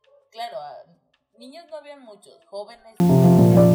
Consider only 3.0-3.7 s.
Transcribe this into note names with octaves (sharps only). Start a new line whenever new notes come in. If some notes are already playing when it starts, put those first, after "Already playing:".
Already playing: F3
C3
F3
A#2
F3 D5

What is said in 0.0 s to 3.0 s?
claro, niños no habían muchos, jóvenes.